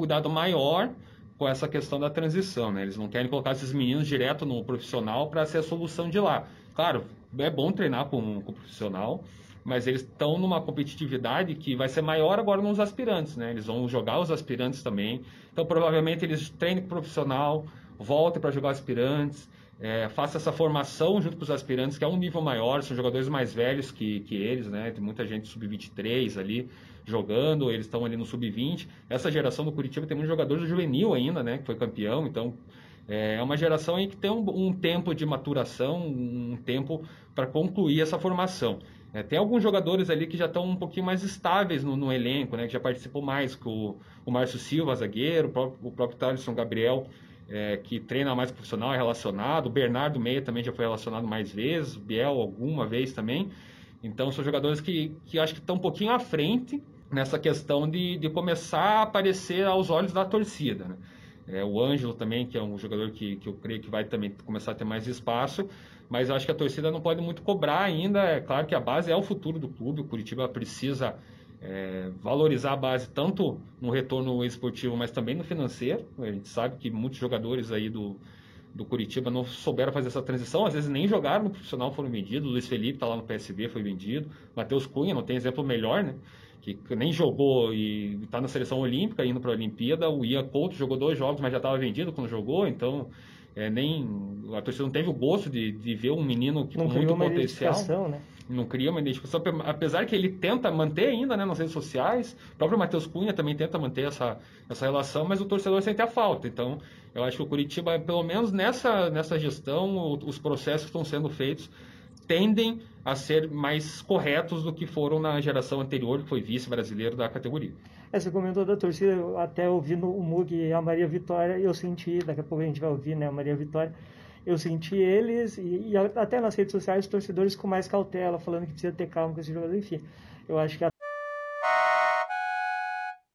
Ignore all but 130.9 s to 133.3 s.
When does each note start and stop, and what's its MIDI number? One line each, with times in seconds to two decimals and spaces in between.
131.02 131.61 74
131.63 132.21 75
131.63 132.21 76
131.63 132.21 78
131.63 132.21 82
131.63 132.21 84
131.63 132.21 85
132.29 133.09 78
132.29 133.09 80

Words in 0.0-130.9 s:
cuidado maior com essa questão da transição. Né? Eles não querem colocar esses meninos direto no profissional para ser a solução de lá. Claro, é bom treinar com, com o profissional, mas eles estão numa competitividade que vai ser maior agora nos aspirantes, né? Eles vão jogar os aspirantes também. Então, provavelmente, eles treinem profissional, voltem para jogar aspirantes, é, faça essa formação junto com os aspirantes, que é um nível maior, são jogadores mais velhos que, que eles, né? Tem muita gente sub-23 ali jogando, eles estão ali no sub-20. Essa geração do Curitiba tem muitos jogadores do juvenil ainda, né? Que foi campeão, então é uma geração em que tem um, um tempo de maturação, um tempo para concluir essa formação. É, tem alguns jogadores ali que já estão um pouquinho mais estáveis no, no elenco, né, que já participou mais, que o, o Márcio Silva, zagueiro, o próprio, o próprio Thaleson Gabriel, é, que treina mais profissional, é relacionado, o Bernardo Meia também já foi relacionado mais vezes, o Biel alguma vez também. Então são jogadores que, que acho que estão um pouquinho à frente nessa questão de, de começar a aparecer aos olhos da torcida. Né? É, o Ângelo também, que é um jogador que, que eu creio que vai também começar a ter mais espaço, mas acho que a torcida não pode muito cobrar ainda. É claro que a base é o futuro do clube, o Curitiba precisa é, valorizar a base tanto no retorno esportivo, mas também no financeiro. A gente sabe que muitos jogadores aí do, do Curitiba não souberam fazer essa transição, às vezes nem jogaram no profissional, foram vendidos. O Luiz Felipe está lá no PSB, foi vendido. Matheus Cunha, não tem exemplo melhor, né? que nem jogou e está na seleção olímpica, indo para a Olimpíada. O Ian Couto jogou dois jogos, mas já estava vendido quando jogou, então é, nem a torcida não teve o gosto de, de ver um menino que, com muito potencial. Né? Não cria uma identificação, apesar que ele tenta manter ainda né, nas redes sociais. O próprio Matheus Cunha também tenta manter essa, essa relação, mas o torcedor sente a falta. Então, eu acho que o Curitiba, pelo menos nessa, nessa gestão, os processos que estão sendo feitos tendem a ser mais corretos do que foram na geração anterior, que foi vice-brasileiro da categoria. É, você comentou da torcida, até ouvindo o Mug e a Maria Vitória, eu senti, daqui a pouco a gente vai ouvir né, a Maria Vitória, eu senti eles, e, e, até nas redes sociais, torcedores com mais cautela, falando que precisa ter calma com esse jogador, enfim. Eu acho que a